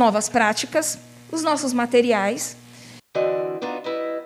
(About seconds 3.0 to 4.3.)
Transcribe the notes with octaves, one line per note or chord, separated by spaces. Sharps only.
D3 E3 C4 F#4 D5 D#5
B3 D4 D#4 F4 F#4
G3 E4 B4 D#5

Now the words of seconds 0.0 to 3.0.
novas práticas, os nossos materiais,